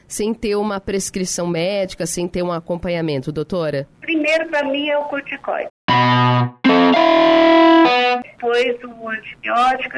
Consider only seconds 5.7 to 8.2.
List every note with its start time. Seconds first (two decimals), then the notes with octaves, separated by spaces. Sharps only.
5.89 B2 B5
6.66 C4 A4
6.94 E4 F5
7.85 B3